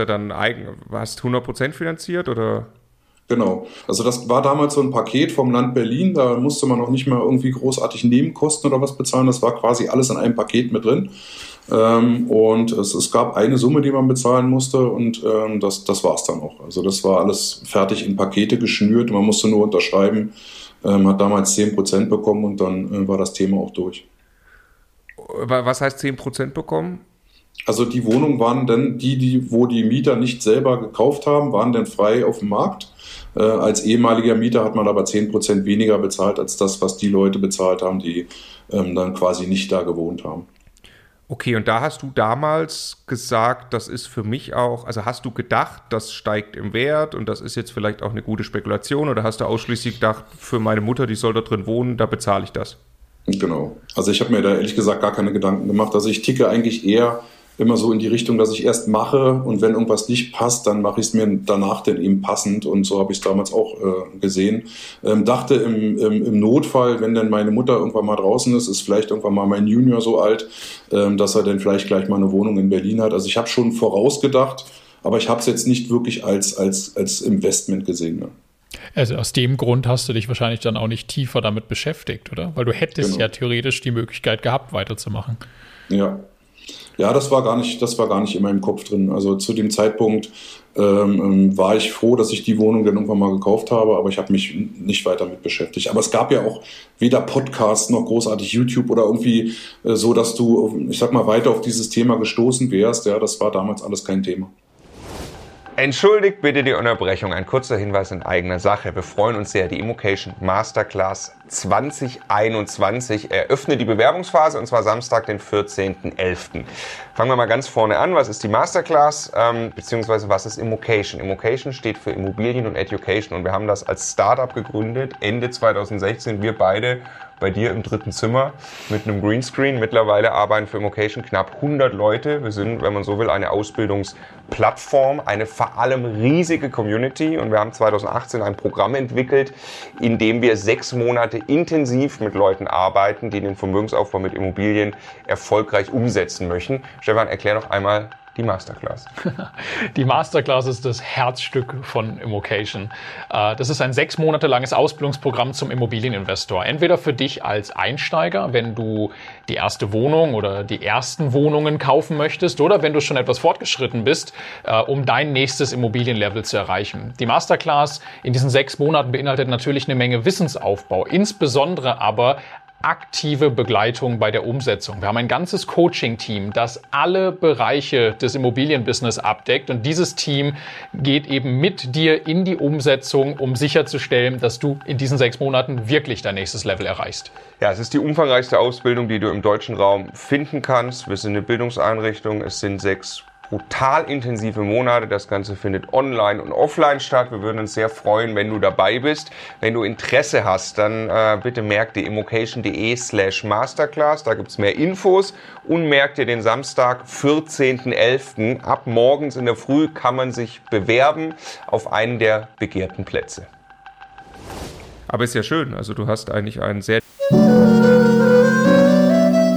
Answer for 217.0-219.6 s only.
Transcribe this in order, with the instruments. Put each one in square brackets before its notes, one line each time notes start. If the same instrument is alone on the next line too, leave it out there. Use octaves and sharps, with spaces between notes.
[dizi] C#5
[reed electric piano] C#3 F#3 A3 D4 F#4 [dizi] D5
[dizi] B4
A#4
B4
B4
A#4
C5
B4
C5
[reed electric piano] F#3 B3 D4 F#4 [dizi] C#5
[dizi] D5
E5
E5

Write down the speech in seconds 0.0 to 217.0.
ja dann eigen, hast 100% finanziert oder? Genau. Also das war damals so ein Paket vom Land Berlin. Da musste man noch nicht mal irgendwie großartig Nebenkosten oder was bezahlen. Das war quasi alles in einem Paket mit drin. Ähm, und es, es, gab eine Summe, die man bezahlen musste und ähm, das, das war es dann auch. Also das war alles fertig in Pakete geschnürt. Man musste nur unterschreiben. Ähm, hat damals 10% bekommen und dann äh, war das Thema auch durch. Was heißt 10% bekommen? Also die Wohnungen waren dann die, die, wo die Mieter nicht selber gekauft haben, waren dann frei auf dem Markt. Äh, als ehemaliger Mieter hat man aber 10% weniger bezahlt als das, was die Leute bezahlt haben, die ähm, dann quasi nicht da gewohnt haben. Okay, und da hast du damals gesagt, das ist für mich auch, also hast du gedacht, das steigt im Wert und das ist jetzt vielleicht auch eine gute Spekulation oder hast du ausschließlich gedacht, für meine Mutter, die soll da drin wohnen, da bezahle ich das? Genau. Also ich habe mir da ehrlich gesagt gar keine Gedanken gemacht. Also ich ticke eigentlich eher immer so in die Richtung, dass ich erst mache und wenn irgendwas nicht passt, dann mache ich es mir danach dann eben passend und so habe ich es damals auch äh, gesehen. Ähm, dachte im, im, im, Notfall, wenn dann meine Mutter irgendwann mal draußen ist, ist vielleicht irgendwann mal mein Junior so alt, ähm, dass er dann vielleicht gleich mal eine Wohnung in Berlin hat. Also ich habe schon vorausgedacht, aber ich habe es jetzt nicht wirklich als, als, als Investment gesehen. Ne? Also aus dem Grund hast du dich wahrscheinlich dann auch nicht tiefer damit beschäftigt, oder? Weil du hättest genau. ja theoretisch die Möglichkeit gehabt, weiterzumachen. Ja, ja, das war gar nicht, das war gar nicht in meinem Kopf drin. Also zu dem Zeitpunkt ähm, ähm, war ich froh, dass ich die Wohnung dann irgendwann mal gekauft habe, aber ich habe mich nicht weiter mit beschäftigt. Aber es gab ja auch weder Podcast noch großartig YouTube oder irgendwie äh, so, dass du, ich sag mal, weiter auf dieses Thema gestoßen wärst. Ja, das war damals alles kein Thema. Entschuldigt bitte die Unterbrechung. Ein kurzer Hinweis in eigener Sache. Wir freuen uns sehr. Die Immocation Masterclass 2021 eröffnet die Bewerbungsphase und zwar Samstag, den 14.11. Fangen wir mal ganz vorne an. Was ist die Masterclass? Ähm, beziehungsweise was ist Immocation? Immocation steht für Immobilien und Education und wir haben das als Startup gegründet Ende 2016. Wir beide bei dir im dritten Zimmer mit einem Greenscreen. Mittlerweile arbeiten für Immocation knapp 100 Leute. Wir sind, wenn man so will, eine Ausbildungsplattform, eine vor allem riesige Community und wir haben 2018 ein Programm entwickelt, in dem wir sechs Monate intensiv mit Leuten arbeiten, die den Vermögensaufbau mit Immobilien erfolgreich umsetzen möchten. Stefan, erklär noch einmal, die Masterclass. Die Masterclass ist das Herzstück von Immocation. Äh, das ist ein sechs Monate langes Ausbildungsprogramm zum Immobilieninvestor. Entweder für dich als Einsteiger, wenn du die erste Wohnung oder die ersten Wohnungen kaufen möchtest, oder wenn du schon etwas fortgeschritten bist, äh, um dein nächstes Immobilienlevel zu erreichen. Die Masterclass in diesen sechs Monaten beinhaltet natürlich eine Menge Wissensaufbau, insbesondere aber aktive Begleitung bei der Umsetzung. Wir haben ein ganzes Coaching-Team, das alle Bereiche des Immobilienbusiness abdeckt und dieses Team geht eben mit dir in die Umsetzung, um sicherzustellen, dass du in diesen sechs Monaten wirklich dein nächstes Level erreichst. Ja, es ist die umfangreichste Ausbildung, die du im deutschen Raum finden kannst. Wir sind eine Bildungseinrichtung, es sind sechs brutal intensive Monate. Das Ganze findet online und offline statt. Wir würden uns sehr freuen, wenn du dabei bist. Wenn du Interesse hast, dann äh, bitte merk dir immocation.de slash masterclass. Da gibt's mehr Infos und merk dir den Samstag, 14.11. Ab morgens in der Früh kann man sich bewerben auf einen der begehrten Plätze. Aber ist ja schön. Also du hast eigentlich einen sehr